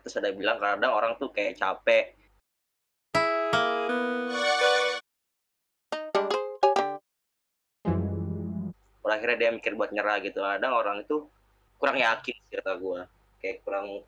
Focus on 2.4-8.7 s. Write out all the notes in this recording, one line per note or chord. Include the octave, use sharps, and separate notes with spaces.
E4 G#4
A#3
B3
D5 F#5 C#6
B4
D#4
G3 G#3 D4
G#4 C5
G4 C#5 G#5
D3 G4
F#2 E3 F3 G3 G#3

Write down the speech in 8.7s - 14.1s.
Akhirnya dia mikir buat nyerah gitu. Kadang orang itu kurang yakin sih kata gue. Kayak kurang